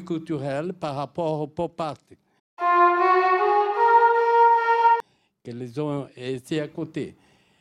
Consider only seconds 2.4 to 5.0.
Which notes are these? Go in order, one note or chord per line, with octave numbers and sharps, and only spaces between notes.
F4
F#4
G#4
A#4
A#4
A#4